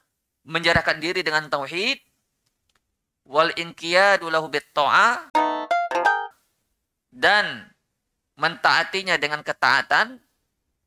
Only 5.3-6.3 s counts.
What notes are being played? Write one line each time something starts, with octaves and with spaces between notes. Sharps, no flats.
A3 B3 D#4
F5
C3 F3
G#4 A#4 G5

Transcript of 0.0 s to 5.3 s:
menjarahkan diri dengan tauhid wal inqiyadu lahu